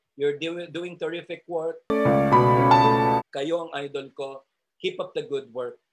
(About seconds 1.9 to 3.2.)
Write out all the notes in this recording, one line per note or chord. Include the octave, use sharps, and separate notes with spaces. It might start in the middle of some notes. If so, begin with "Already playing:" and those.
Already playing: A3 C#4 D5
C#2
B2 B5
C#4
A5
A3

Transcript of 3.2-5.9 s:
Kayo ang idol ko. Keep up the good work.